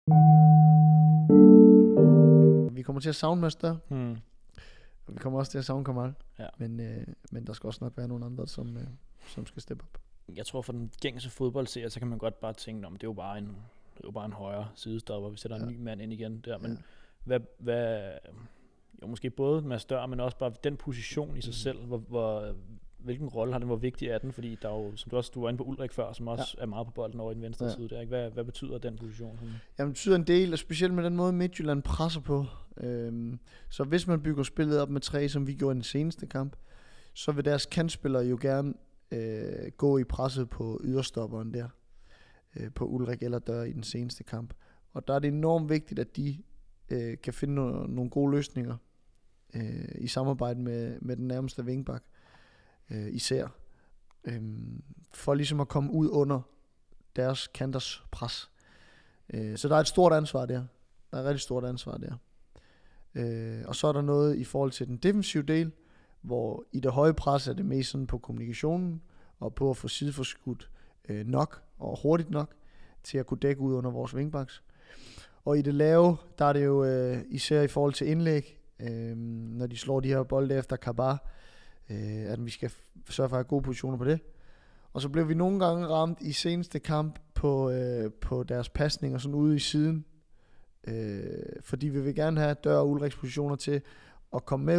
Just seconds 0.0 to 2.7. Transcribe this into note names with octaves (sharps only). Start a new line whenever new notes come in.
D#3 F#5
G3 A#3 D4 A4
D#3 B3 G4 A#4 D5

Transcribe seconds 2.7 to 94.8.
vi kommer til at savne Mads Dør, Hmm. og vi kommer også til at savne Kamal. Ja. Men, øh, men der skal også nok være nogle andre, som, øh, som skal steppe op. Jeg tror for den gængse fodboldseer, så kan man godt bare tænke, om det er jo bare en, det er jo bare en højre sidestopper, vi sætter ja. en ny mand ind igen der. Men Ja. hvad, hvad, jo måske både med større, men også bare den position i sig Mhm. selv, hvor, hvor, hvilken rolle har den, hvor vigtig er den? Fordi der er jo, som du også du var inde på Ulrik før, som også ja. er meget på bolden over i den venstre ja. Side der. Ikke? Hvad, hvad betyder den position? Jamen, det betyder en del, og specielt med den måde Midtjylland presser på. Øhm, så hvis man bygger spillet op med tre, som vi gjorde i den seneste kamp, så vil deres kantspillere jo gerne øh, gå i presset på yderstopperen der, øh, på Ulrik eller Dør i den seneste kamp. Og der er det enormt vigtigt, at de øh, kan finde nogle, nogle gode løsninger øh, i samarbejde med, med den nærmeste vingbak øh, især. øh, for ligesom at komme ud under deres kanters pres. Øh, så der er et stort ansvar der. Der er et rigtig stort ansvar der. Øh, og så er der noget i forhold til den defensive del, hvor i det høje pres er det mest sådan på kommunikationen, og på at få sideforskudt øh, nok, og hurtigt nok, til at kunne dække ud under vores wingbacks. Og i det lave, der er det jo øh, især i forhold til indlæg, øh, når de slår de her bolde efter Kabar, øh, at vi skal sørge for at have gode positioner på det. Og så blev vi nogle gange ramt i seneste kamp på, øh, på deres pasninger sådan ude i siden. Øh, fordi vi vil gerne have dør og Ulriks positioner til at komme med